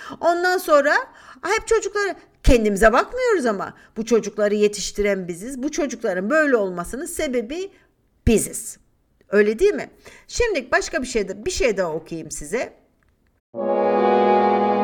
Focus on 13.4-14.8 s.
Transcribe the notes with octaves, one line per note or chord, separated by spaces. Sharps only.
A#2 G#3 B3 C#5
F#4